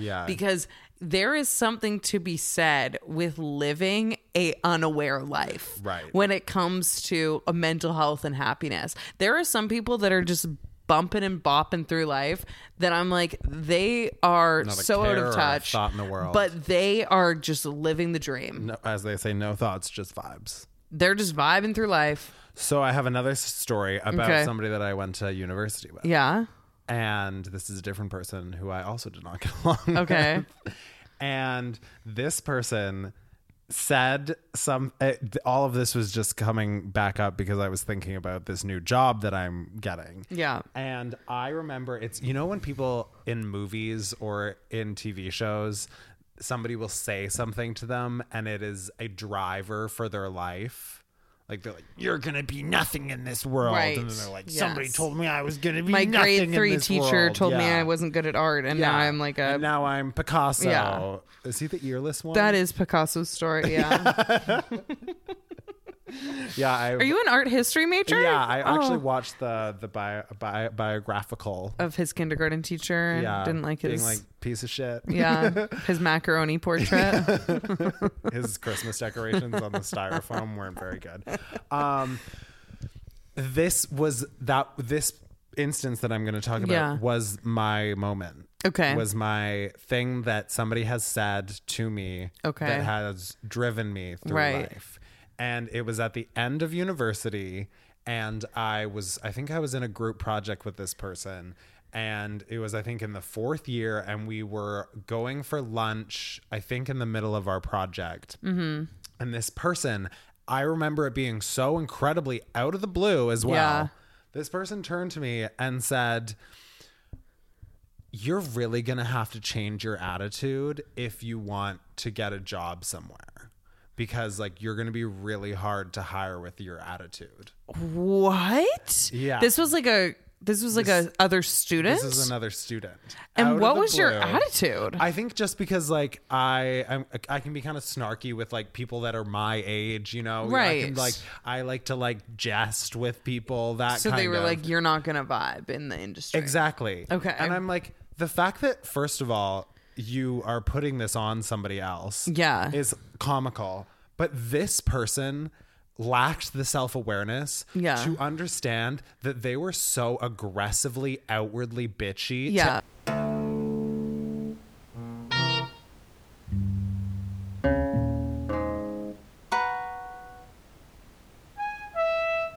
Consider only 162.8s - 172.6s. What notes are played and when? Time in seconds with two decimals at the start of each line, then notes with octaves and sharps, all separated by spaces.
163.07 D2
164.93 A#2
165.31 C3 E3 A#4
166.47 D1 G2
167.64 D#1 C#2 C#3 C4
167.93 D#2 A#2 A#3
168.49 G#2 G#3
169.52 B4 F#5 A#5 C#6
171.57 G#5
171.96 E5